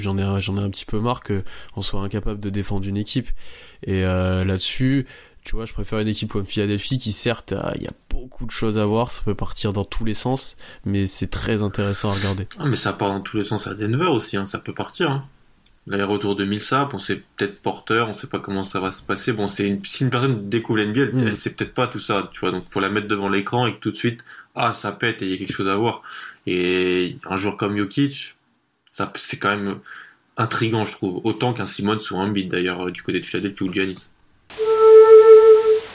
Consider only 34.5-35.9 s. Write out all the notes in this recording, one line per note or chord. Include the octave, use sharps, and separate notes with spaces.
A4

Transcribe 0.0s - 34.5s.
j'en ai, j'en ai un petit peu marre qu'on soit incapable de défendre une équipe. Et euh, là-dessus, tu vois, je préfère une équipe comme Philadelphie qui, certes, il y a beaucoup de choses à voir, ça peut partir dans tous les sens, mais c'est très intéressant à regarder. Ah, mais ça part dans tous les sens à Denver aussi, hein, ça peut partir. Hein. L'aller-retour de Millsap, on sait peut-être porteur, on sait pas comment ça va se passer. Bon, c'est une, si une personne découvre l'NBA, elle, Mm. elle sait peut-être pas tout ça, tu vois. Donc, faut la mettre devant l'écran et que tout de suite, ah, ça pète et il y a quelque chose à voir. Et un joueur comme Jokic, ça, c'est quand même intrigant, je trouve. Autant qu'un Simon ou un Embiid, d'ailleurs, euh, du côté de Philadelphie ou de Giannis.